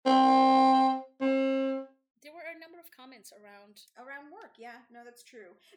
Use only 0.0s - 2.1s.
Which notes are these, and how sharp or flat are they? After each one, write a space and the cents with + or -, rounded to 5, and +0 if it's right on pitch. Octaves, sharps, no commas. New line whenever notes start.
C4 +15
C4 +40